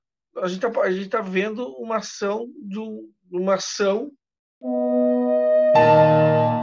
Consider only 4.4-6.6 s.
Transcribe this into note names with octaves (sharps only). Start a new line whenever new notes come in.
B3 D#5
A#2 D#3 A5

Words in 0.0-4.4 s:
a gente está tá vendo uma ação, uma ação